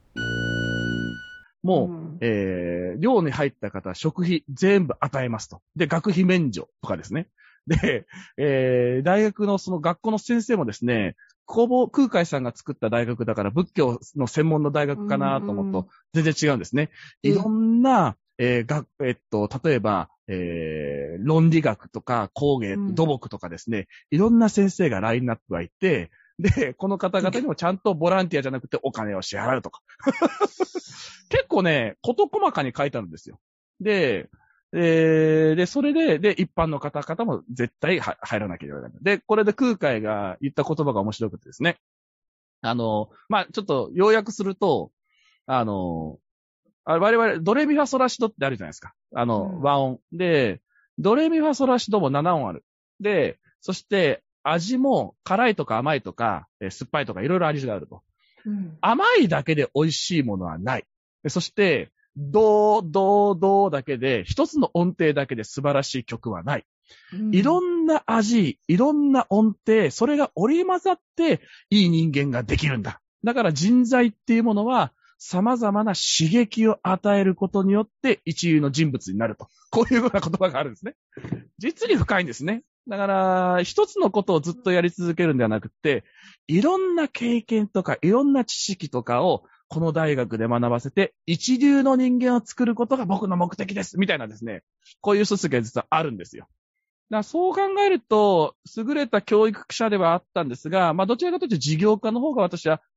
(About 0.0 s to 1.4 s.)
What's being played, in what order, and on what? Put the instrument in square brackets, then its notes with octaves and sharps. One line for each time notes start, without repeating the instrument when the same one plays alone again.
[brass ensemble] A#1 [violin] F#6